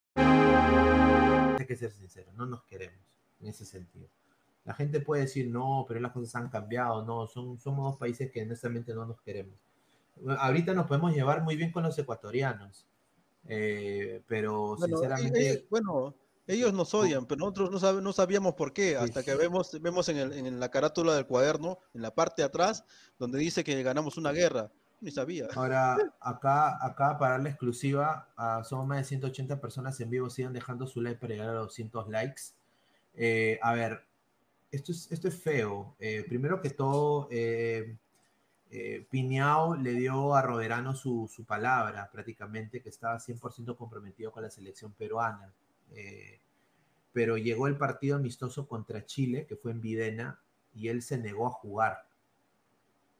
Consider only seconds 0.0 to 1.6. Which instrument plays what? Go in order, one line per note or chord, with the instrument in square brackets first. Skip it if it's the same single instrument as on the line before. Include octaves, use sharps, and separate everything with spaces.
[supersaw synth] D#2 C4 G#4 G5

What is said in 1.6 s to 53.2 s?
Hay que ser sinceros, no nos queremos en ese sentido. La gente puede decir, no, pero las cosas han cambiado, no, son, somos dos países que honestamente no nos queremos. Ahorita nos podemos llevar muy bien con los ecuatorianos, eh, pero Bueno, sinceramente... y- y- bueno, ellos nos odian, pero nosotros no, sabe- no sabíamos por qué, hasta que vemos, vemos en, el- en la carátula del cuaderno, en la parte de atrás, donde dice que ganamos una guerra. Ni sabía. Ahora, acá, acá para la exclusiva, ah, somos más de 180 personas en vivo, sigan dejando su like para llegar a los 200 likes. Eh, a ver, esto es, esto es feo. Eh, primero que todo, eh, Piñao le dio a Roderano su, su palabra prácticamente, que estaba 100% comprometido con la selección peruana. Pero llegó el partido amistoso contra Chile, que fue en Videna, y él se negó a jugar